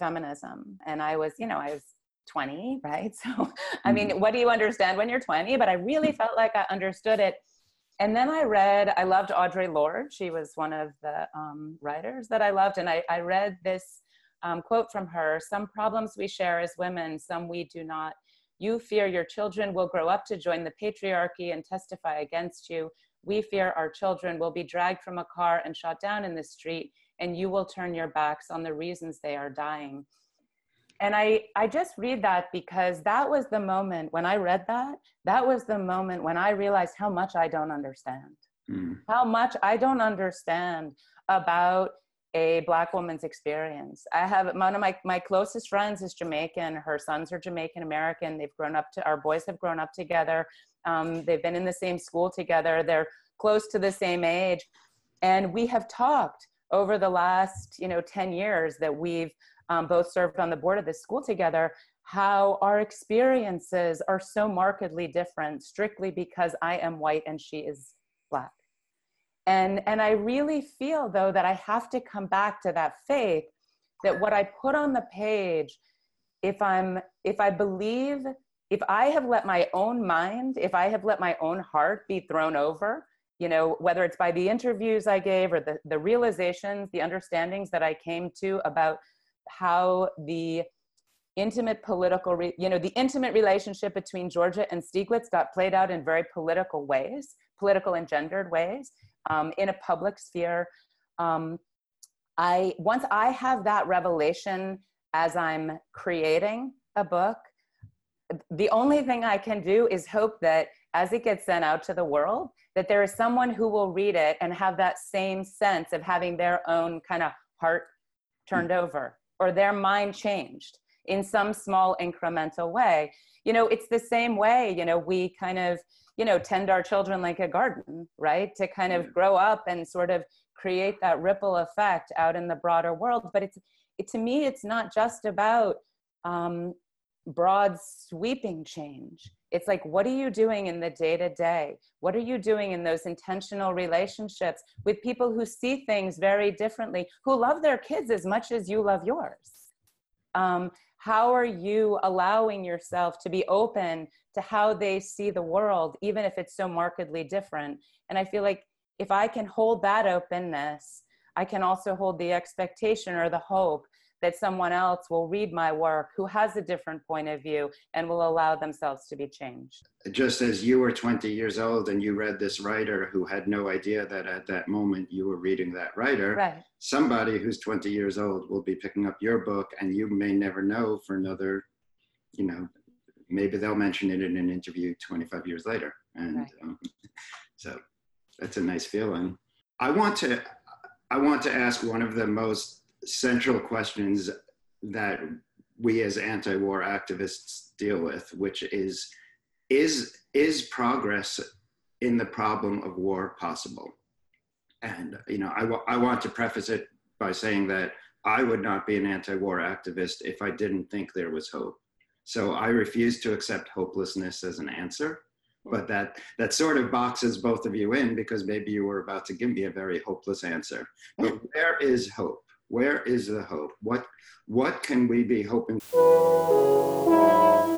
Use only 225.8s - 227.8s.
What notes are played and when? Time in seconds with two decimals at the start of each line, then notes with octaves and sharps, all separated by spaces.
225.94 F#2 E3 B4
226.22 B4
226.51 F#2 C#3 E3 G#4
227.06 G#2 F#3 E4